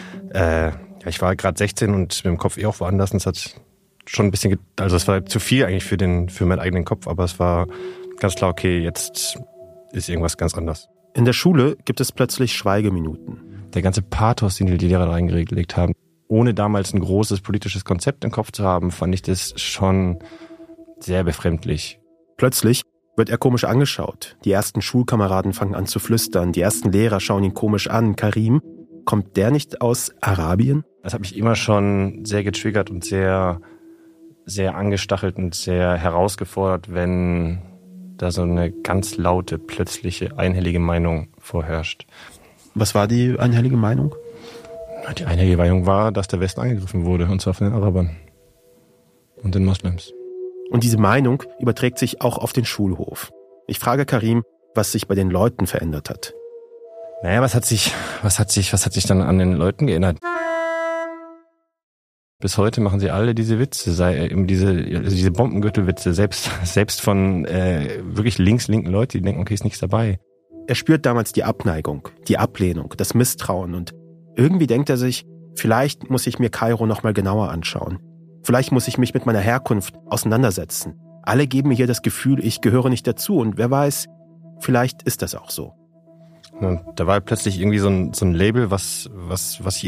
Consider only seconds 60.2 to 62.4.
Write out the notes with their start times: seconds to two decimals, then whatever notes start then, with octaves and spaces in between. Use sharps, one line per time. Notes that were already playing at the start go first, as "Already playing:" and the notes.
60.24 F4
60.34 E4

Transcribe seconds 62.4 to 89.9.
Bis heute machen sie alle diese Witze, sei eben diese, also diese Bombengürtelwitze, selbst, selbst von äh, wirklich links-linken Leuten, die denken, okay, ist nichts dabei. Er spürt damals die Abneigung, die Ablehnung, das Misstrauen und irgendwie denkt er sich, vielleicht muss ich mir Kairo nochmal genauer anschauen. Vielleicht muss ich mich mit meiner Herkunft auseinandersetzen. Alle geben mir hier das Gefühl, ich gehöre nicht dazu und wer weiß, vielleicht ist das auch so. Und da war plötzlich irgendwie so ein, so ein Label, was, was, was ich eh